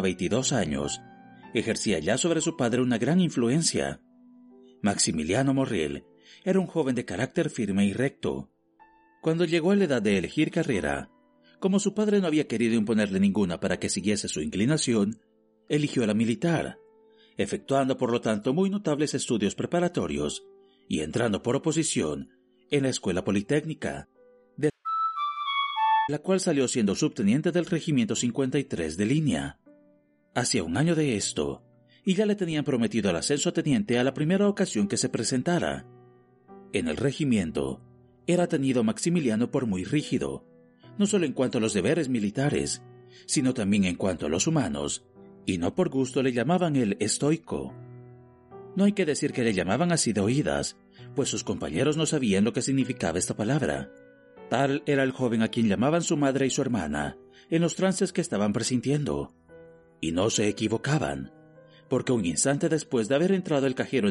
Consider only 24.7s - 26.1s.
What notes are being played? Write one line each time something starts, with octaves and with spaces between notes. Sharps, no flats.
E6
D6
D6
C#6
A5